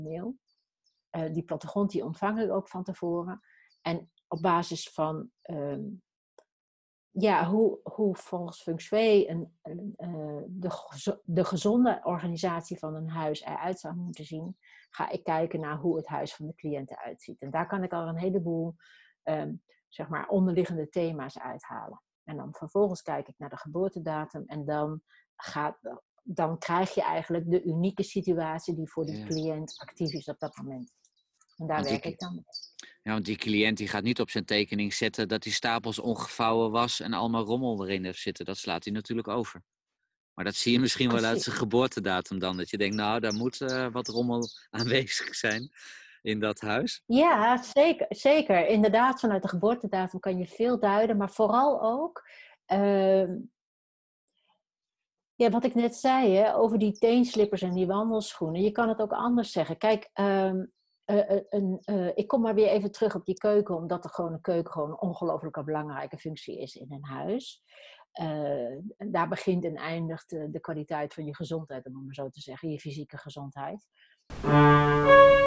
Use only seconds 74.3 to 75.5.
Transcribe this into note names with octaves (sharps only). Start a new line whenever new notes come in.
D3
C#5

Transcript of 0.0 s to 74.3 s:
mail. die plattegrond die ontvang ik ook van tevoren. En op basis van um, ja, hoe, hoe volgens Feng Shui een, een, uh, de, de gezonde organisatie van een huis eruit zou moeten zien, ga ik kijken naar hoe het huis van de cliënt eruit ziet. En daar kan ik al een heleboel um, zeg maar onderliggende thema's uithalen. En dan vervolgens kijk ik naar de geboortedatum en dan, gaat, dan krijg je eigenlijk de unieke situatie die voor ja. cliënt actief is op dat moment. En daar werk ik dan mee. Ja, want die cliënt die gaat niet op zijn tekening zetten dat die stapels ongevouwen was en allemaal rommel erin heeft zitten. Dat slaat hij natuurlijk over. Maar dat zie je misschien wel uit zijn geboortedatum dan. Dat je denkt, nou, daar moet uh, wat rommel aanwezig zijn in dat huis. Ja, zeker. zeker. Inderdaad, vanuit de geboortedatum kan je veel duiden. Maar vooral ook, uh, ja, wat ik net zei hè, over die teenslippers en die wandelschoenen. Je kan het ook anders zeggen. Kijk, uh, uh, een, uh, ik kom maar weer even terug op die keuken, omdat de gewoon keuken gewoon een ongelooflijke belangrijke functie is in een huis. Daar begint en eindigt de, kwaliteit van je gezondheid, om maar zo te zeggen, je fysieke gezondheid.